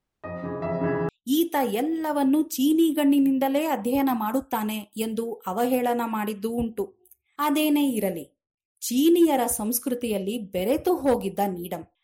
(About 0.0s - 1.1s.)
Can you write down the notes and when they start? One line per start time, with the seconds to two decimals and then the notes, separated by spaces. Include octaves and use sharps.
0.24 F2 D#5
0.43 C#3 E3
0.62 F2 E5
0.81 C#3 E3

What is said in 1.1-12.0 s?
ಈತ ಎಲ್ಲವನ್ನು ಚೀನಿಗಣ್ಣಿನಿಂದಲೇ ಅಧ್ಯಯನ ಮಾಡುತ್ತಾನೆ ಎಂದು ಅವಹೇಳನ ಮಾಡಿದ್ದು ಉಂಟು. ಅದೇನೇ ಇರಲಿ, ಚೀನಿಯರ ಸಂಸ್ಕೃತಿಯಲ್ಲಿ ಬೆರೆತು ಹೋಗಿದ್ದ ನೀಡಂ.